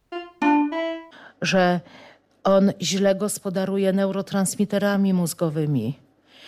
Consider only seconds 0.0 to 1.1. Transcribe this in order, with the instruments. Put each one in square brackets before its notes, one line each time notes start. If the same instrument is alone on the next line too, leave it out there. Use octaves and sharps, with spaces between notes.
[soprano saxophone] F4
[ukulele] D4 [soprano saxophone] F4
[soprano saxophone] E4